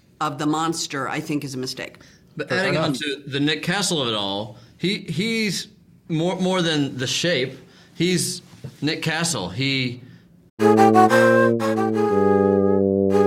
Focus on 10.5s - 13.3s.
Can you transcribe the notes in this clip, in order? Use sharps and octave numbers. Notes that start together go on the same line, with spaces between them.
A2 G#4
G4
F#4
A#2 C5
A2 C#5
G4
G#4
G2
G#4